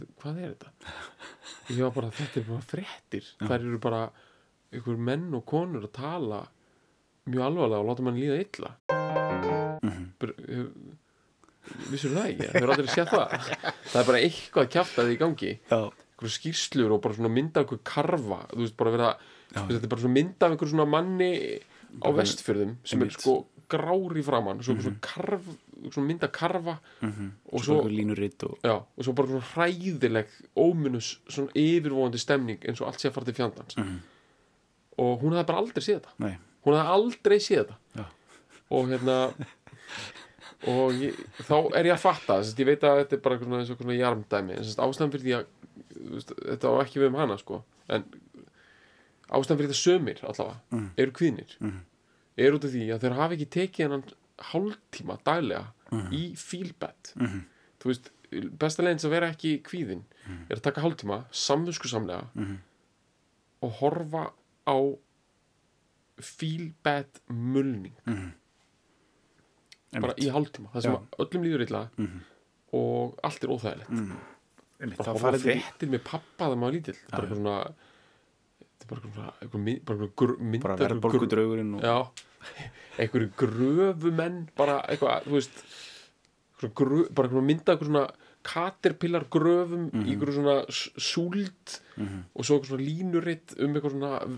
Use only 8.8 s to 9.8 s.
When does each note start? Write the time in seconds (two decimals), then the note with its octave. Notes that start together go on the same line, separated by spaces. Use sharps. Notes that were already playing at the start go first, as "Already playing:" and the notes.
8.89 D#3 C5
9.09 D#3
9.16 C5
9.29 F#2
9.43 A4
9.49 D#3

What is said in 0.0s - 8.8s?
hvað er þetta? Ég var bara, þetta er bara fréttir. Þær eru bara ykkur menn og konur að tala mjög alvarlega og láta mann líða illa.